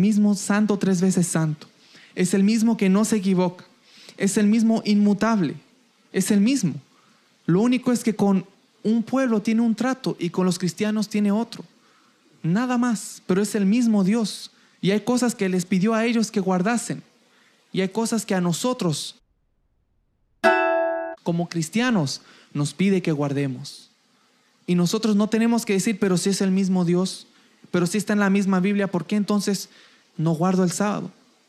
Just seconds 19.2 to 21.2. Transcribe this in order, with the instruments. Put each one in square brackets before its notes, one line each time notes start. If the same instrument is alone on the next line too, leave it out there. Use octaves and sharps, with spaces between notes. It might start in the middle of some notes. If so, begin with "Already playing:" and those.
[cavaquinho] E4 F#4 E5 A5